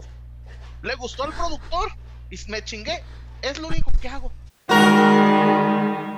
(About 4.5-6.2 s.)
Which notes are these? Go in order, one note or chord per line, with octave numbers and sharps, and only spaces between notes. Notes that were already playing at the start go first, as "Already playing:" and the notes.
D#3 G3 G#3 F#4 A#4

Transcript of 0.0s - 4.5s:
¿Le gustó al productor? Y me chingué. Es lo único que hago.